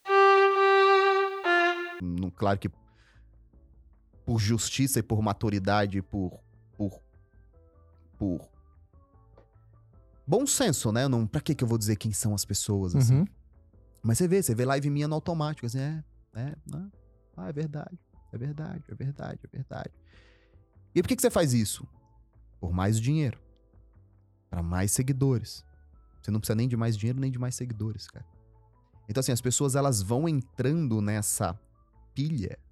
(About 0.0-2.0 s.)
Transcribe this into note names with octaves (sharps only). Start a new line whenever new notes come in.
G4
G4
F4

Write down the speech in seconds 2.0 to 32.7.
não- claro que por justiça e por maturidade, por por por bom senso, né? Não, pra que que eu vou dizer quem são as pessoas assim? Uhum. Mas você vê, você vê live minha no automático, assim, é, é, né? ah, é verdade, é verdade, é verdade, é verdade. E por que, que você faz isso? Por mais dinheiro. Pra mais seguidores. Você não precisa nem de mais dinheiro, nem de mais seguidores, cara. Então, assim, as pessoas elas vão entrando nessa pilha.